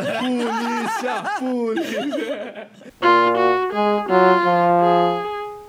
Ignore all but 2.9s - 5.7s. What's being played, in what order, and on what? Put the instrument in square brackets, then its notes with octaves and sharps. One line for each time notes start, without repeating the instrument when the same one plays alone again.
[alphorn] A#2 [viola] F4
[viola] F#4
[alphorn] G#3 [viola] G#4
[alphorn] F#3 [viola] F4
[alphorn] F3
[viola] G#4